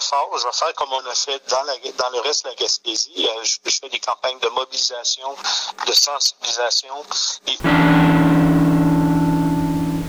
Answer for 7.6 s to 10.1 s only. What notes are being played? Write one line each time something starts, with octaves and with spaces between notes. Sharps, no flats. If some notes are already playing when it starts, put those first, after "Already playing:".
E3 C#4 D4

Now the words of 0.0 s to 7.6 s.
fort. Je vais faire comme on a fait dans, la, dans le reste de la Gaspésie. Euh, je, fais des campagnes de mobilisation, de sensibilisation. Et